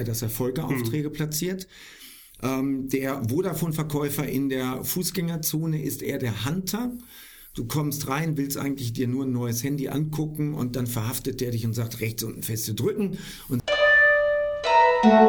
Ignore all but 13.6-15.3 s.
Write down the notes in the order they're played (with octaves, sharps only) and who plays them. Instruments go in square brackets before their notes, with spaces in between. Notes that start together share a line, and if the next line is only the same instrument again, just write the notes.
[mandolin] D5 D#6
B4 E5 A#5
[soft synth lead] A3 [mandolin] F#4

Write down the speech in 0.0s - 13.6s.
dass er Folgeaufträge mhm. platziert. Ähm, der Vodafone-Verkäufer in der Fußgängerzone ist eher der Hunter. Du kommst rein, willst eigentlich dir nur ein neues Handy angucken und dann verhaftet der dich und sagt rechts unten feste drücken und